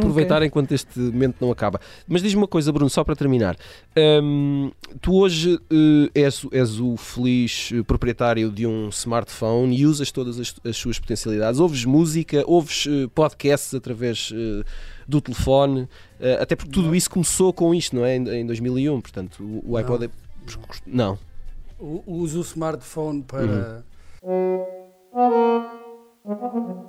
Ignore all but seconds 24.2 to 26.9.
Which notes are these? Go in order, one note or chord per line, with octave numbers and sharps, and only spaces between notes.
F#3
B3
A#3
G#3
B3
A#3
F#3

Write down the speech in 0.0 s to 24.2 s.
aproveitar enquanto este momento não acaba. Mas diz-me uma coisa, Bruno, só para terminar. Hum, tu hoje eh, és, és o feliz eh, proprietário de um smartphone e usas todas as, as suas potencialidades. Ouves música, ouves eh, podcasts através eh, do telefone, até porque tudo Não. isso começou com isto, não é? Em, em 2001, portanto, o, o iPod é. Não. Uso o smartphone para,